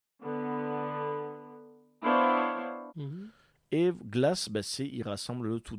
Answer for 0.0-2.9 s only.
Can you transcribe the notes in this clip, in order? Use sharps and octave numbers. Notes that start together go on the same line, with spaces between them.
D3 B3
B3 D4 E4 C5 C#5 F5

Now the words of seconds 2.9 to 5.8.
Mhm. Et Glass, bah, c'est, il rassemble le tout.